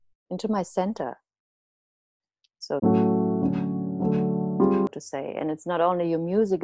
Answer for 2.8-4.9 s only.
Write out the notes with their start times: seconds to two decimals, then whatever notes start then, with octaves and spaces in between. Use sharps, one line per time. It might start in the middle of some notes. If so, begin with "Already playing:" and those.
2.82 A2 F#3 A3 C#4 F#4
3.41 D3 F#3 A3 C#4
4.00 D3 F#3 A3
4.59 G3 C4 F4 G#4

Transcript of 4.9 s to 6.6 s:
to say. And it's not only your music,